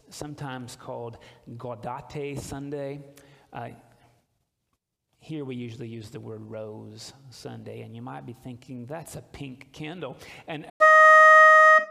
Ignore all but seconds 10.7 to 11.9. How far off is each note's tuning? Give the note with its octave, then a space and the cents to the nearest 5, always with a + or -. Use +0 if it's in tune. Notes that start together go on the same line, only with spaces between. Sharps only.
D#5 +10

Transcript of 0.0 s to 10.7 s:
sometimes called Gaudete Sunday. Uh, here we usually use the word rose Sunday, and you might be thinking that's a pink candle. And